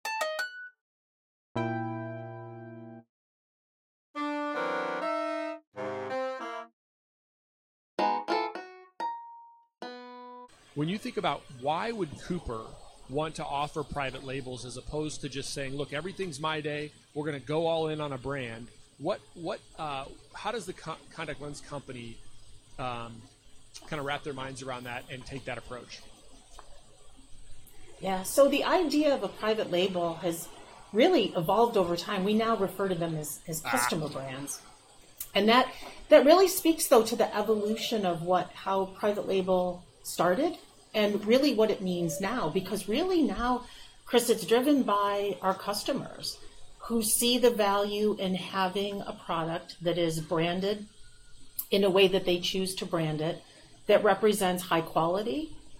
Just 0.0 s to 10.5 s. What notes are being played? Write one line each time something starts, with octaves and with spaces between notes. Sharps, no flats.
A5
D#5
F#6
A#2 E4 G5
D4
E3 F#3 B3 C4 D4 A#4
D#4 E5
G#2 C3
C4
A#3 E4
G#3 B3 D#4 F#4
E3 F4 A4
F#4
A#5
B3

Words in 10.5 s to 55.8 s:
when you think about why would Cooper want to offer private labels as opposed to just saying, look, everything's my day, we're going to go all in on a brand, what, what, uh, how does the contact lens company um, kind of wrap their minds around that and take that approach? Yeah, so the idea of a private label has really evolved over time. We now refer to them as, as ah. customer ah. brands. And that that really speaks though to the evolution of what how private label started and really what it means now because really now Chris it's driven by our customers who see the value in having a product that is branded in a way that they choose to brand it that represents high quality